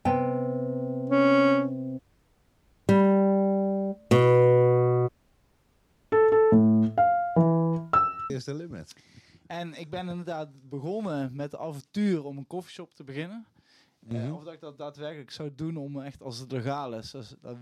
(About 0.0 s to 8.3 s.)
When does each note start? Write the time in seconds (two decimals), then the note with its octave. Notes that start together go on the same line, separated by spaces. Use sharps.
0.05 C3 B3 G5
1.09 C#4
2.89 G3
4.11 B2
6.12 A4
6.32 A4
6.52 A2
6.98 F5
7.36 E3
7.93 E6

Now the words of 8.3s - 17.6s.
is the limit. En ik ben inderdaad begonnen met de avontuur om een koffieshop te beginnen. Eh, Mhm. of dat ik dat daadwerkelijk zou doen om echt als het legaal is, dat, dat